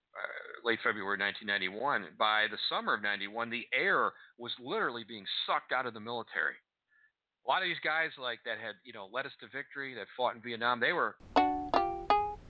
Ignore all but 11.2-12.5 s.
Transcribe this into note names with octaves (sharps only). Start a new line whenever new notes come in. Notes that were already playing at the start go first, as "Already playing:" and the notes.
D4 F#4
F4 G4
G#4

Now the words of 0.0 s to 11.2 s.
uh, late February 1991. By the summer of 91, the air was literally being sucked out of the military. A lot of these guys like that had you know led us to victory, that fought in Vietnam. They were